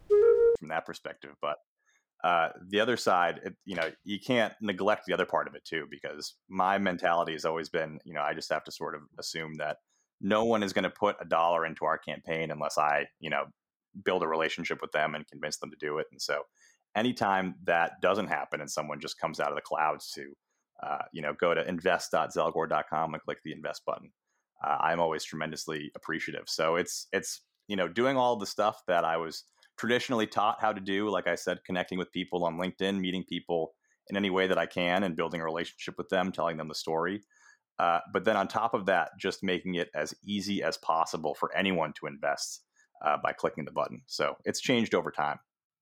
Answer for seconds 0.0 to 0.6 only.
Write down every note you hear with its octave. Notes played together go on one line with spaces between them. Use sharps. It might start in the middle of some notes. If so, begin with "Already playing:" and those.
G#4
A#4
A#4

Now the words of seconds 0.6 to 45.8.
from that perspective. But uh, the other side, it, you know, you can't neglect the other part of it too, because my mentality has always been, you know, I just have to sort of assume that no one is going to put a dollar into our campaign unless I, you know, build a relationship with them and convince them to do it. And so, anytime that doesn't happen and someone just comes out of the clouds to, uh, you know, go to invest.zelgor.com and click the invest button, uh, I'm always tremendously appreciative. So it's it's you know, doing all the stuff that I was traditionally taught how to do, like I said, connecting with people on LinkedIn, meeting people in any way that I can and building a relationship with them, telling them the story. Uh, but then on top of that, just making it as easy as possible for anyone to invest uh, by clicking the button. So it's changed over time.